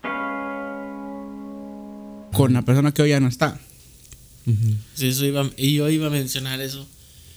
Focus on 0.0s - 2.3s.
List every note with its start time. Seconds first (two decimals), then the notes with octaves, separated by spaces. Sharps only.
0.04 G#3 C#4 B4 C#5 F5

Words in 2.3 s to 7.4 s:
con la persona que hoy ya no está. Sí, eso iba, y yo iba a mencionar eso.